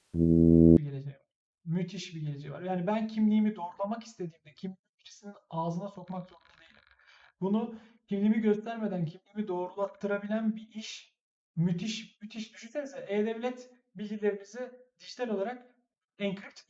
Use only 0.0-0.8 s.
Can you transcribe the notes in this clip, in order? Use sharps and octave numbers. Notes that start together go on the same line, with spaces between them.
E2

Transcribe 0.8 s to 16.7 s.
bir geleceği var. Müthiş bir geleceği var. Yani ben kimliğimi doğrulamak istediğimde kimliğimi birisinin ağzına sokmak zorunda değilim. Bunu kimliğimi göstermeden kimliğimi doğrulattırabilen bir iş müthiş müthiş. Düşünsenize e-devlet bilgilerinizi dijital olarak enkript